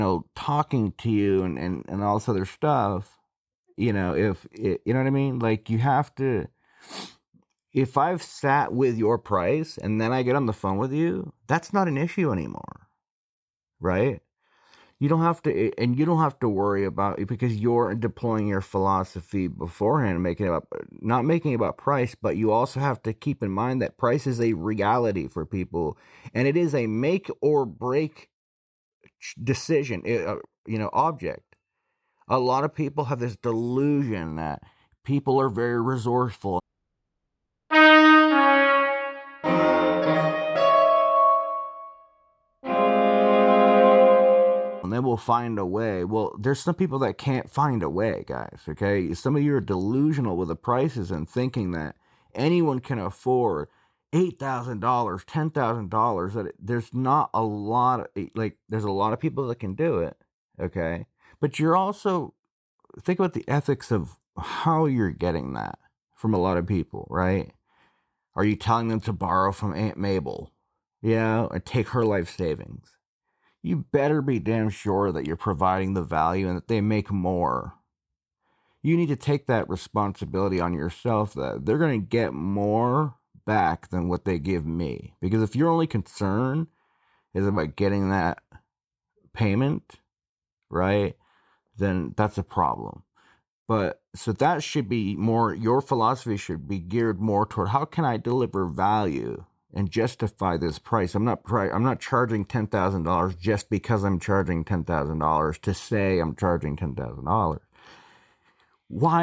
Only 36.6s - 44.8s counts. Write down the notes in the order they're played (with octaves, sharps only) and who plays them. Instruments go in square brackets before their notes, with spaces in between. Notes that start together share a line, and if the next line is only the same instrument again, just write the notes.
[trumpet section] D#4
C#4
[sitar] F2 C4 D#4
D#3 C#5
D#5
C#5 E5
[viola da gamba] G3 G#3 F4 [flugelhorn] C4
[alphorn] C5